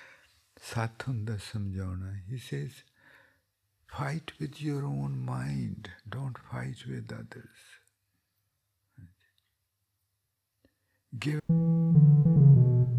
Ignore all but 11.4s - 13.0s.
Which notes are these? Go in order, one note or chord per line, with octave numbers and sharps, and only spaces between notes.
E3
D3
E3
D3
C#3
B2